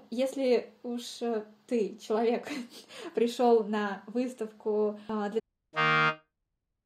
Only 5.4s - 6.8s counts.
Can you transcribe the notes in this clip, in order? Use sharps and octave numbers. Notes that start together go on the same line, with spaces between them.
D#3 A#3 D#4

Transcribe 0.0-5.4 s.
если уж э, ты, человек, пришел на выставку а, для